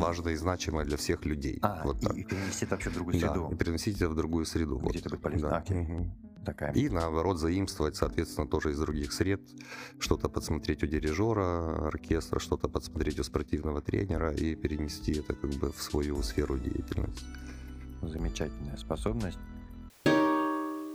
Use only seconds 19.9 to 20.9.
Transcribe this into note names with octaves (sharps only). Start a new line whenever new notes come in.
D#4 G4 A#4 C#5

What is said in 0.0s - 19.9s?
важно и значимо для всех людей. А, вот и, так. и перенести это вообще в другую среду. Да, и переносить это в другую среду. Где вот. это будет полезно. Да. Угу. Такая. И наоборот заимствовать, соответственно, тоже из других сред, что-то подсмотреть у дирижера оркестра, что-то подсмотреть у спортивного тренера и перенести это как бы в свою сферу деятельности. Замечательная способность